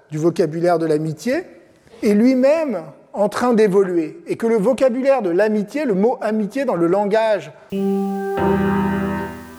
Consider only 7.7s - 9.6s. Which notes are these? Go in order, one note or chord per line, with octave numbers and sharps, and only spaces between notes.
G3 G4
E2 G2 B2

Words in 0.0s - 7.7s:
du vocabulaire de l'amitié, est lui-même en train d'évoluer, et que le vocabulaire de l'amitié, le mot amitié dans le langage